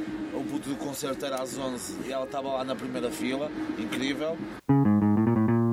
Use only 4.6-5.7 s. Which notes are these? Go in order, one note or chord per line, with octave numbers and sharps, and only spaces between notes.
C#3
G#2
G#2
A2
A#2
A2
A#2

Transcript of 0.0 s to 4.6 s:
o puto do concerto era às 11 e ela estava lá na primeira fila, incrível.